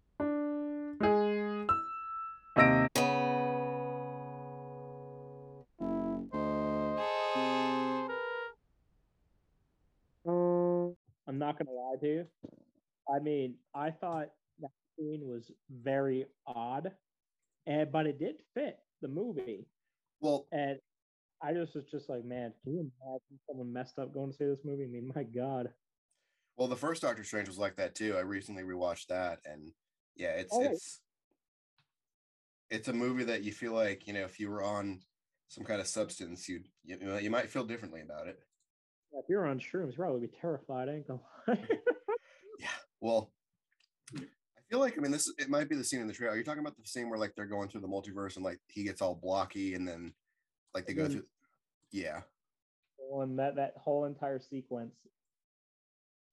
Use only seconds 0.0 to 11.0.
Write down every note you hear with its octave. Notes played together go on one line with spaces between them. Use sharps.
D4
G#3 G#4
E6
D#2 C3 D#5 E6 A#6 D7
C#3 B3
F#1 E4
D2 C5 D#5
G#4 A4
C3
A#4 B4
F3